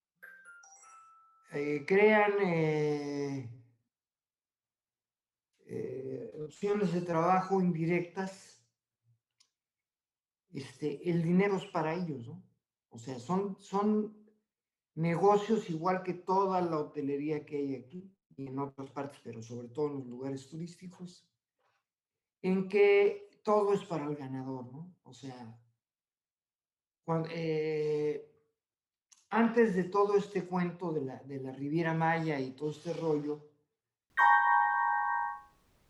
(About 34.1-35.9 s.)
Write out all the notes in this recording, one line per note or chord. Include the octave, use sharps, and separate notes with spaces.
G#5 A#5 B5 C#6 G6 A#6